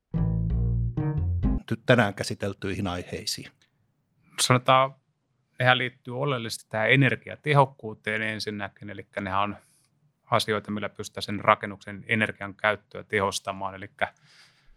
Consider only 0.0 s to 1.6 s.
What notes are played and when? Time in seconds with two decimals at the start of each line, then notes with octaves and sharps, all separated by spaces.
0.14 A1 D#3 E3
0.50 A#1
0.97 D3 D#3
1.17 F2
1.43 G1 C#2 G#3 C4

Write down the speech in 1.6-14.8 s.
tänään käsiteltyihin aiheisiin? Sanotaan, nehän liittyy oleellisesti tähän energiatehokkuuteen ensinnäkin, eli nehän on asioita, millä pystytään sen rakennuksen energian käyttöä tehostamaan, eli